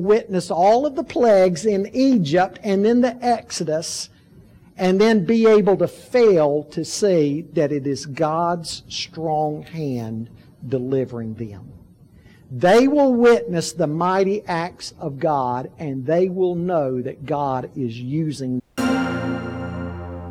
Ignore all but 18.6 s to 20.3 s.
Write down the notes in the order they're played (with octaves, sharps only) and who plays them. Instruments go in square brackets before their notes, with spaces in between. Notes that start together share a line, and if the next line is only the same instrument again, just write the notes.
[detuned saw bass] F2 [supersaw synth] A#2 C4 F6